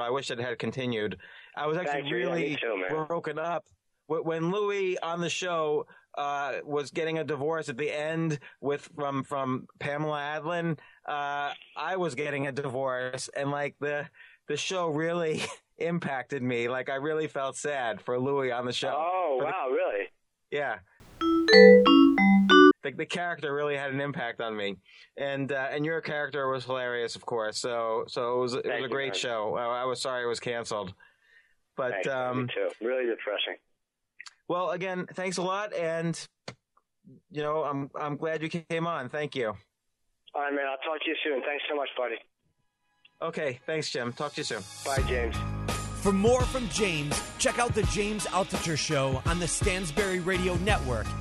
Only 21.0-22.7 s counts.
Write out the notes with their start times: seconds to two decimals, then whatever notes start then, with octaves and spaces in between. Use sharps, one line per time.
21.21 E4
21.48 A4
21.53 G3 B4
21.86 C#4 E4
22.18 G3
22.50 D4 F#4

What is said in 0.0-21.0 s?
I wish it had continued. I was actually. Really too, broken up when Louie on the show uh, was getting a divorce at the end with from from Pamela Adlon. Uh, I was getting a divorce, and like the the show really impacted me. Like I really felt sad for Louie on the show. Oh, For the- wow, really? yeah.